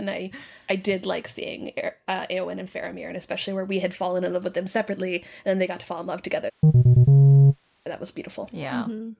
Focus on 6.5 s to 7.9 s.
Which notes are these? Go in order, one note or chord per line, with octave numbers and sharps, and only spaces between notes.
D#3
B2
B2
B2
C#3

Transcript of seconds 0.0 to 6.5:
And I, I did like seeing uh, Eowyn and Faramir, and especially where we had fallen in love with them separately, and then they got to fall in love together.